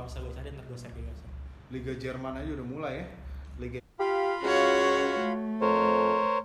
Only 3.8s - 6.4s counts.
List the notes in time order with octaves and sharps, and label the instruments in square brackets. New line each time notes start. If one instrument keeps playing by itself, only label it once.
[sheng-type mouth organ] F4 F5 B5 [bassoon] G4
[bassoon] C#2 [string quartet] C#4 F#4 C#5
[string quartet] A3
[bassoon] F2 [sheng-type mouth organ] A#4 C5 C#5